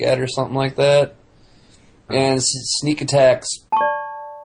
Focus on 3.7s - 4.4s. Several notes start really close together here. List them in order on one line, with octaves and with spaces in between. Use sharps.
A5 C#6 D5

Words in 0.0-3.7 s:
at or something like that. And sneak attacks